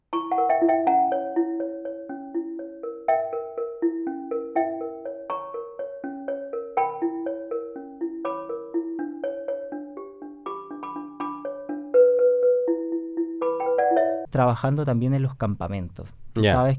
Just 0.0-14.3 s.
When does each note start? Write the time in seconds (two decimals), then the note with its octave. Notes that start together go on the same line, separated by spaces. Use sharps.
0.13 E4 A#5 C#6
0.31 F#5 A#5
0.38 A#4
0.49 E5 G5
0.62 E4
0.68 E5 G5
0.87 C#4 F#5 A#5
1.12 C#5
1.36 E4
1.60 C#5
1.85 C#5
2.09 C#4
2.34 E4
2.59 C#5
2.83 A#4
3.08 A#4 E5 G5
3.33 A#4
3.58 A#4
3.82 E4
4.07 C#4
4.31 A#4
4.55 E4 E5 G5
4.81 A#4
5.05 C#5
5.30 C#5 A#5 C#6
5.54 A#4
5.79 C#5
6.04 C#4
6.28 C#5
6.53 A#4
6.77 A#4 G5 B5
7.02 E4
7.26 C#5
7.51 A#4
7.76 C#4
8.01 E4
8.25 C#5 B5 D6
8.49 A#4
8.74 E4
8.99 D4
9.24 C#5
9.48 C#5
9.72 D4
9.97 G4
10.22 D4
10.46 G4 B5 D6
10.71 D4
10.83 B5 D6
10.96 D4
11.20 D4 B5 D6
11.45 C#5
11.69 D4
11.94 B4
12.19 B4
12.43 B4
12.68 E4
12.92 E4
13.17 E4
13.41 B4 B5 D6
13.60 G5 B5
13.66 B4
13.78 D5 F#5
13.91 E4
13.96 C#5 E5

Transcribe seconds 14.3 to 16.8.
trabajando también en los campamentos. Tú sabes